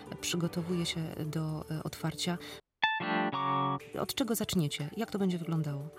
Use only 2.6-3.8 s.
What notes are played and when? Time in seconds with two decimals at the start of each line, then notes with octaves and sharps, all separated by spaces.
2.84 A5
3.00 F3 G3 A3 D4 G4
3.33 C#3 F#3 A#5 C#6 D6